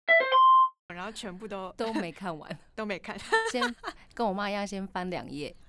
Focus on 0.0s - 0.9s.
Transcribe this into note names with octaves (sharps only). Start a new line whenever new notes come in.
E5
C5
C6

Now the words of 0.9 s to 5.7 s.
然后全部都 都没看完，都没看。先跟我妈一样，先翻两页，